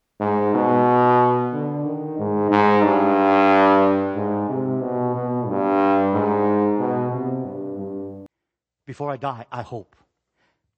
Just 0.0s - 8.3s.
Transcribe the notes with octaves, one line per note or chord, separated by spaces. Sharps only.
G#2
B2
D3
D#3
G#2
G#2
G2
G#2
C3
B2
B2
G2
G#2
B2
C3
G2
G2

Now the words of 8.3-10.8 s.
Before I die, I hope.